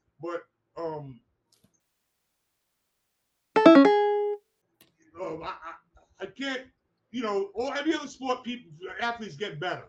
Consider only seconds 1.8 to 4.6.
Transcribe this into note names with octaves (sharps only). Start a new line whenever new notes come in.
A4
E4
C#4
G#4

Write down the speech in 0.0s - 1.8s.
but, um,